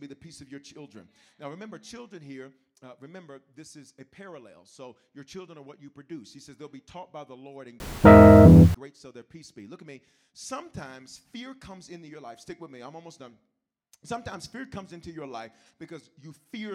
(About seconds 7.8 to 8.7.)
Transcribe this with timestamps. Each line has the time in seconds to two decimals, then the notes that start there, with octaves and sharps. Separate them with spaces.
8.04 E2 G#2 A#4 D#5 E5
8.45 E2 G2 E3